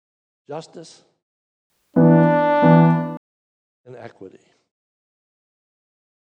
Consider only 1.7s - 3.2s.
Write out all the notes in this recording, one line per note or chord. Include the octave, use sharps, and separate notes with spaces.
E3 B3 D4 E4
E3 B3 E4